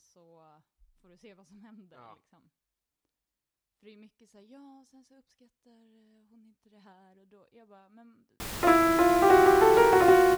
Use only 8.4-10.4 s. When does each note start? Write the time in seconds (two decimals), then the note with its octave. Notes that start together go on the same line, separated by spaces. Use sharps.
8.63 F4
8.67 E4
8.99 F4
9.22 G4
9.30 F#4
9.46 G4
9.61 A4
9.77 A#4
9.93 F#4
10.00 F4
10.08 F#4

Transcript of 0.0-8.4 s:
så får du se vad som händer Ja. liksom. För det är mycket så här, ja, sen så uppskattar eh, hon inte det här och då, jag bara, men